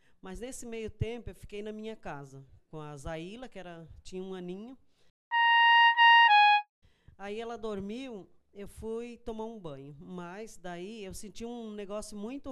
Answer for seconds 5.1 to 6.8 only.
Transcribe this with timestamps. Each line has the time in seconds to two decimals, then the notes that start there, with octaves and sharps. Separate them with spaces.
5.34 A#5
5.97 A#5
6.29 G#5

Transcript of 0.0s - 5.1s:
mas nesse meio tempo eu fiquei na minha casa com a Zaila, que era tinha um aninho.